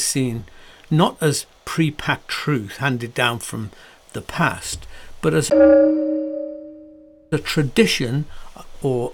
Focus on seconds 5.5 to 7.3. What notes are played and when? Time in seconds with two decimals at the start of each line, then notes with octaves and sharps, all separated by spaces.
5.51 D#4 C#5 D5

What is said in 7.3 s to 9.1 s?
a tradition or